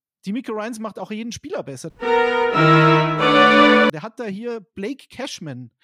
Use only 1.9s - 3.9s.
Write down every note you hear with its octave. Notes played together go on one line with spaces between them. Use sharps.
B3 A#4
D#3 E4 A#4 E5
A3 D4 B4 C#5 D5 F#5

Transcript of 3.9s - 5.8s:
Der hat da hier Blake Cashman.